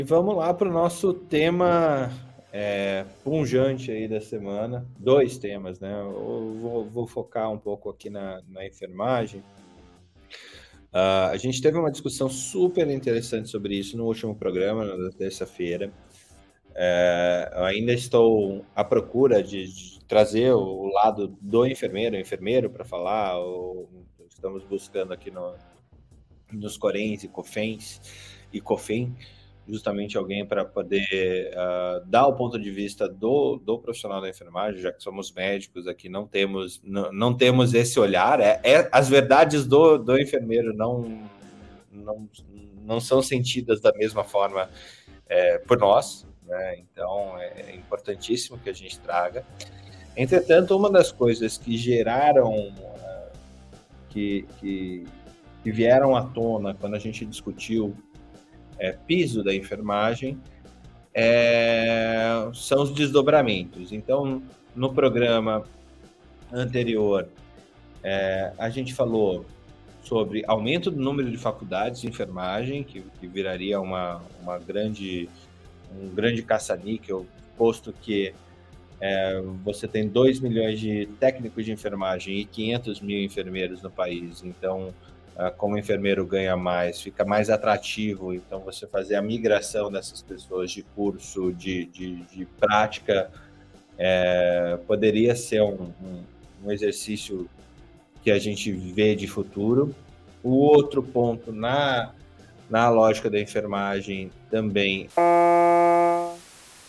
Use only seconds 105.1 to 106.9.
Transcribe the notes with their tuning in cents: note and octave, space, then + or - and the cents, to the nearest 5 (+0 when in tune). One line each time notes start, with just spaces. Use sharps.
F3 -25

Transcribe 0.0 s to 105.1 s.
vamos lá para o nosso tema é, punjante aí da semana. Dois temas, né? Eu vou, vou focar um pouco aqui na, na enfermagem. Uh, a gente teve uma discussão super interessante sobre isso no último programa, na terça-feira. É, ainda estou à procura de, de, trazer o lado do enfermeiro, enfermeiro para falar. Ou, estamos buscando aqui no, nos Coréns e Cofens e Cofem justamente alguém para poder uh, dar o ponto de vista do, do profissional da enfermagem, já que somos médicos aqui, não temos não, não temos esse olhar. É, é, as verdades do, do enfermeiro não, não, não são sentidas da mesma forma é, por nós, né? Então é importantíssimo que a gente traga. Entretanto, uma das coisas que geraram, uh, que, que, que, vieram à tona quando a gente discutiu é, piso da enfermagem, é, são os desdobramentos. Então, no programa anterior, é, a gente falou sobre aumento do número de faculdades de enfermagem, que, que viraria uma, uma grande um grande caça-níquel, posto que é, você tem 2 milhões de técnicos de enfermagem e 500 mil enfermeiros no país. Então, é, como o enfermeiro ganha mais, fica mais atrativo. Então, você fazer a migração dessas pessoas de curso, de, de, de prática, é, poderia ser um, um, um exercício que a gente vê de futuro. O outro ponto na na lógica da enfermagem também